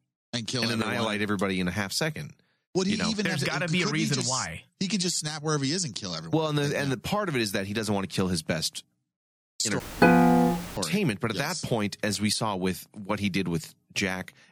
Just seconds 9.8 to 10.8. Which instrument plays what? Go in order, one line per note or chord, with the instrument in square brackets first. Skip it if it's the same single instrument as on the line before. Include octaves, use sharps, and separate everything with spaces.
[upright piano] F3 [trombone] B3 [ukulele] B4 G#5